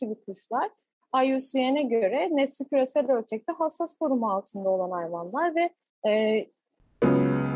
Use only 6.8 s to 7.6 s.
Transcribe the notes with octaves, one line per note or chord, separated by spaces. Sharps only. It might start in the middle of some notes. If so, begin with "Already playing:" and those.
C#2 C#3 F#3 B3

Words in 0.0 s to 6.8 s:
gibi kuşlar IUCN'e göre nesli küresel ölçekte hassas koruma altında olan hayvanlar ve e,